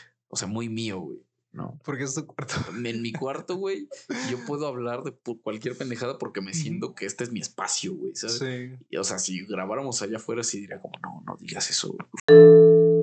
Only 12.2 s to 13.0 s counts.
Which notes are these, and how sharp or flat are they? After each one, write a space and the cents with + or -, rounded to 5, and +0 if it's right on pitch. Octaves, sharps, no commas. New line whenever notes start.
E3 +15 D4 +0 A4 +0